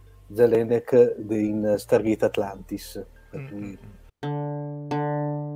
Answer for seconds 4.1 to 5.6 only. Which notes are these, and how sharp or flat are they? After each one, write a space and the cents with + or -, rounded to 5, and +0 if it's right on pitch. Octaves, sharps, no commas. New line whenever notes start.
D3 -10
D3 +5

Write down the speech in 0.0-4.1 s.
Zelenek in Stargate Atlantis, cui-